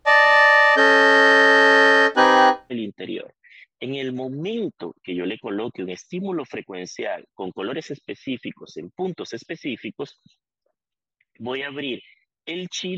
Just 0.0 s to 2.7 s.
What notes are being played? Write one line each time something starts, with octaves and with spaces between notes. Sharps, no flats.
D5 D#5 A5
C#4 A4 D#5 G6
C4 D#4 G4 B4 G#5 F#6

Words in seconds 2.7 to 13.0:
el interior. En el momento que yo le coloque un estímulo frecuencial con colores específicos en puntos específicos, voy a abrir el chi